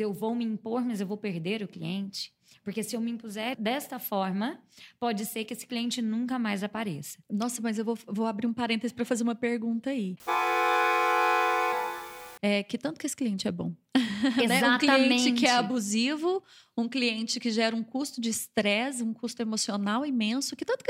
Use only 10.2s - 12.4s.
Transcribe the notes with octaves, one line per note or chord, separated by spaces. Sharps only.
F4 A4 B4 F#5 G#5 D6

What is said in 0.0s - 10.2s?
eu vou me impor, mas eu vou perder o cliente? Porque se eu me impuser desta forma, pode ser que esse cliente nunca mais apareça. Nossa, mas eu vou, vou abrir um parênteses para fazer uma pergunta aí.